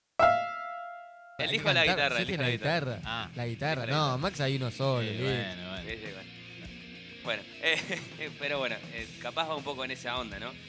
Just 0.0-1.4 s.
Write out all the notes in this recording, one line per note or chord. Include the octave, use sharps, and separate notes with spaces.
E5 F5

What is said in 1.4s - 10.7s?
hay que Elijo la cantar. guitarra, Sí, elijo la la guitarra. Ah, la guitarra. No. Max hay uno solo. Sí, bueno, bueno. Sí, sí, bueno. Bueno, eh, pero bueno, eh, capaz va un poco en esa onda, ¿no?